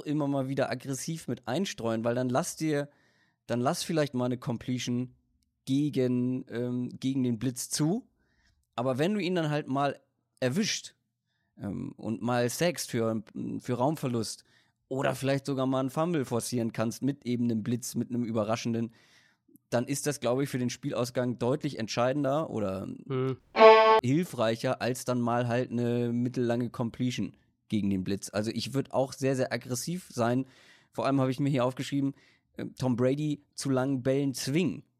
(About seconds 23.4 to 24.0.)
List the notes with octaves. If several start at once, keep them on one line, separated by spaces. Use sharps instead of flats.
A3